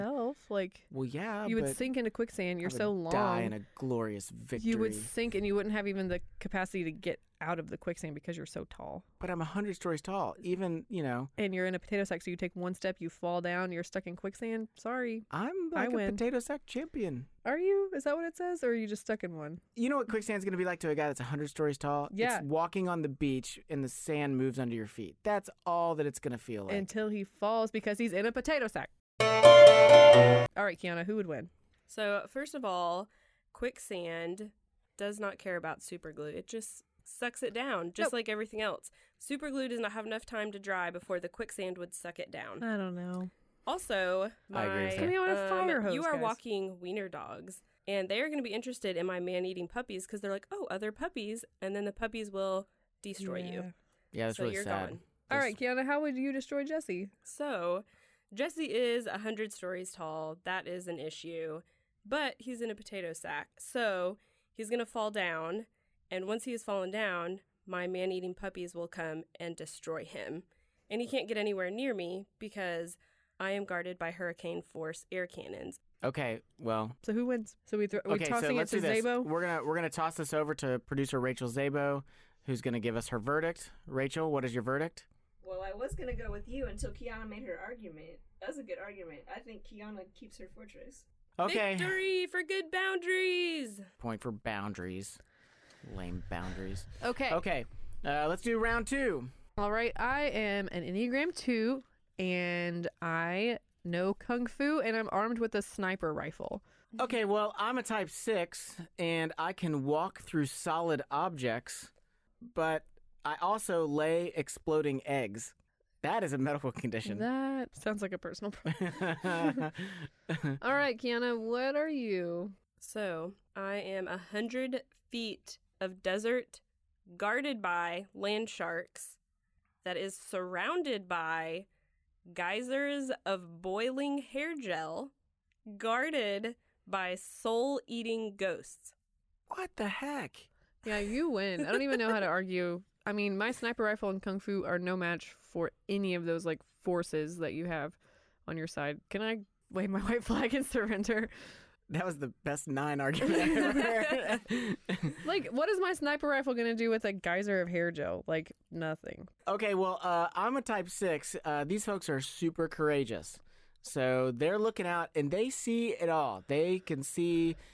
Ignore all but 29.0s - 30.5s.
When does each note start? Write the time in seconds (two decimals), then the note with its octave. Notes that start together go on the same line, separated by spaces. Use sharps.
29.20 A3
29.43 D4 F4
29.67 A3
29.89 D4 F4
30.13 B2